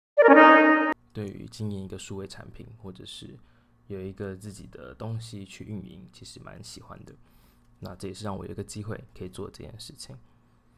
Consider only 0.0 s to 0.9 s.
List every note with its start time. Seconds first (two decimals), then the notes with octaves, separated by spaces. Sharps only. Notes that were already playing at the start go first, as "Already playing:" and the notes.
0.17 D5
0.23 A#4
0.29 C#4
0.35 D#4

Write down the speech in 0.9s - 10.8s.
对于经营一个数位产品，或者是有一个自己的东西去运营，其实蛮喜欢的。那这也是让我有一个机会可以做这件事情。